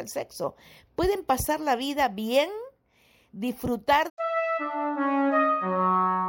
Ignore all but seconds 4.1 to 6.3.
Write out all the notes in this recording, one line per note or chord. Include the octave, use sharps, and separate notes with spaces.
E5
D4
C#4
D#5
F#3